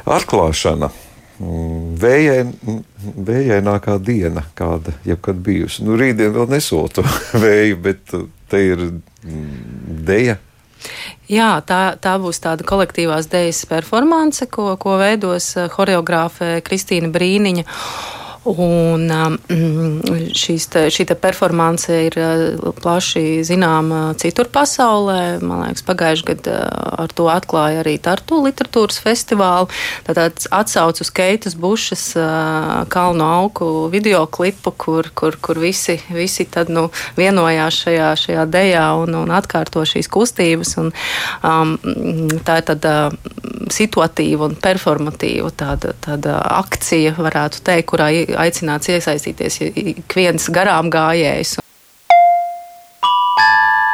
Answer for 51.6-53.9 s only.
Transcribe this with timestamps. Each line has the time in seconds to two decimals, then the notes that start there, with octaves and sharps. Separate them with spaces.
52.10 F5
53.03 B5 D6 F#7
53.37 A5 G#6 A6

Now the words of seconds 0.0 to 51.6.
Atklāšana. Vējai, vējainākā diena, kāda jebkad bijusi. Nu, rītdien vēl nesotu vēju, bet te ir deja Jā, tā, tā būs tāda kolektīvās dēļas performance, ko, ko veidos eh, choreogrāfe Kristīna Brīniņa. Un um, šīs te, šī te performance ir uh, plaši zināma citur pasaulē. Man liekas, pagājušajā gadā uh, ar to atklāja arī Tartu literatūras festivālu. Tātad atsauc uz Keitas Bušas uh, kalnu augu video klipu, kur, kur, kur visi, visi tad, nu, vienojās šajā, šajā dejā un, un atkārto šīs kustības. Un, um, tā ir tad situatīva un performatīva tāda, tāda akcija, varētu teikt, kurā aicināts iesaistīties ik viens garām gājējs.